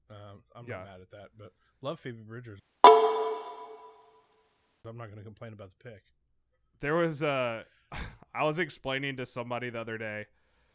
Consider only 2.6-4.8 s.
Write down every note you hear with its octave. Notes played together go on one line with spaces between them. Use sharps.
A4 F5 B5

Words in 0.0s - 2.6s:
Um, I'm Yeah. not mad at that, but love Phoebe Bridgers.